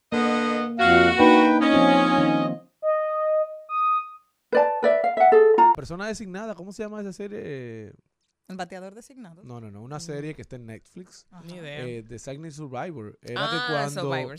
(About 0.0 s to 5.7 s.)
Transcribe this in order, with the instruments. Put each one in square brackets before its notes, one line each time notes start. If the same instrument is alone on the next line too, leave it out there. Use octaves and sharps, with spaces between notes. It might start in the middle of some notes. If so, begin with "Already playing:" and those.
[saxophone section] D3 B3 D#5 [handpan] A#3
[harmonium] F2 F5 [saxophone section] F#4
[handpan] A#3 D4 D#4 [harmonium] B4 G5
[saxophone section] C#4 [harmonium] D#5
[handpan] F3 C4 F4
D#3
[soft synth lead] D#5
D#6
[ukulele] B4 D5 A5
B4 D5 E5
F5
E5 F#5
G#4 A4
F4 A#5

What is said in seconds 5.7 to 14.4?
persona designada, ¿cómo se llama esa serie? El bateador designado. No, no, no. Una serie que está en Netflix. Ni idea. Eh, Designing Survivor. Era Ah, que cuando Survivor,